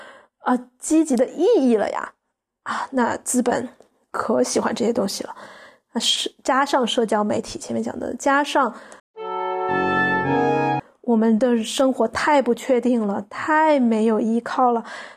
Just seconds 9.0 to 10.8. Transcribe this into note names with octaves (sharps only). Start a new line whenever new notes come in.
F#3 A4
F#1 A5
C#3 B3 D#4 A#4 G#5